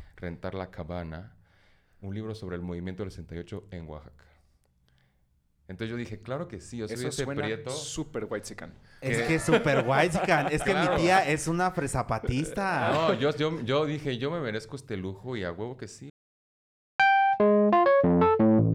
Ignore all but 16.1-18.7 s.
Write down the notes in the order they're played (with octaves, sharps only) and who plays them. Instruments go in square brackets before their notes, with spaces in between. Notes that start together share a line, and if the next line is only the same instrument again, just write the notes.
[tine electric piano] G5
G#3
F4
C#5
F2
A4
A2
A1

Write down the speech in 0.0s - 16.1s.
rentar la cabana, un libro sobre el movimiento del 68 en Oaxaca. Entonces yo dije, claro que sí, yo soy Eso ese suena prieto. súper White Chicken. Es que es súper white chican. Es que Claro. mi tía es una fresapatista. No, yo, yo, yo dije, yo me merezco este lujo y a huevo que sí,